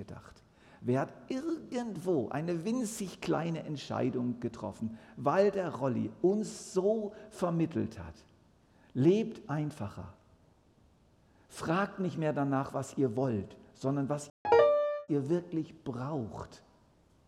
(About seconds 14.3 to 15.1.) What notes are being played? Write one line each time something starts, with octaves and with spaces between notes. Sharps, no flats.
G#5
A#4
D5